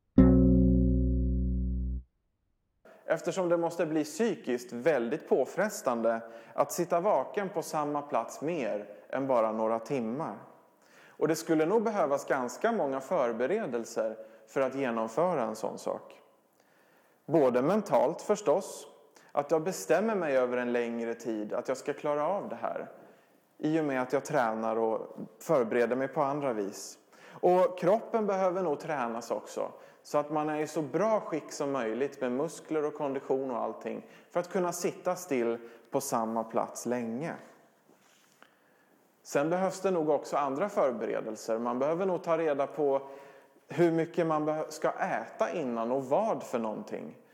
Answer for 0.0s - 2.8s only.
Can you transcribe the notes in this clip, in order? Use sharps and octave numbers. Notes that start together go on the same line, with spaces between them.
B1 F#3 C4